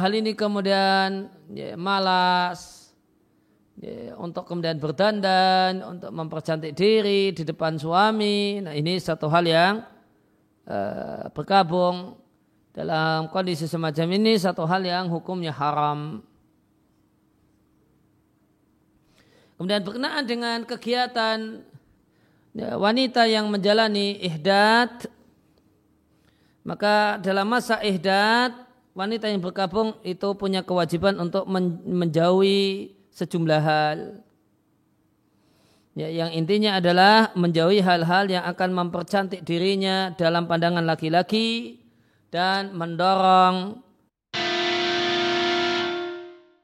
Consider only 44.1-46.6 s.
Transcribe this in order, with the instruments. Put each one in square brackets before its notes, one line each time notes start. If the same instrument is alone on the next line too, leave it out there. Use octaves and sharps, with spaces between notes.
[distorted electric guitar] A3 B3 [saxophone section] D#4 F4